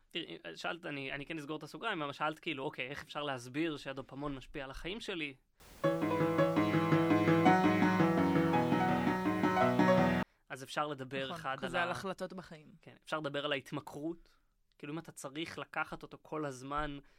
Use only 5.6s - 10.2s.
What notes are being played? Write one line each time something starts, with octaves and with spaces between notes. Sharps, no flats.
E3 C#5
G#2
B4
E3
E3 C#5
G#2
E3
E3
G#2
E3
F#3 F#5
G#2
F#3
E3
F#2
E3
B2 G#5
F#3
F#5
E2
F#3
G#2
F#3
F#5
B2 E5
F#3
C#5
E2